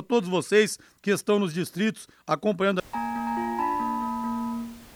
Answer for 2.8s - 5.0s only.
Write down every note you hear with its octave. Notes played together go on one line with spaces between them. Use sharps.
A#3 G#5 A#5
A#3
G#5 A#5
F4
D4 A5 B5
A#3
A#3
A#3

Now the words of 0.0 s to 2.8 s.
todos vocês que estão nos distritos acompanhando